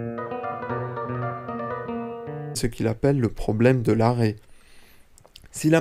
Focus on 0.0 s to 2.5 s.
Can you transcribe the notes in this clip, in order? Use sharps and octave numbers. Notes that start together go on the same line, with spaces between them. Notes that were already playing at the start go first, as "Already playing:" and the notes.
Already playing: A#2
B4 D#5
B3
D5 F5
B4
B2 A#4 D5
A#4 D5
B2
D#5
D5 F5
A#3 D#5
D5
B4 D#5
A#3
D3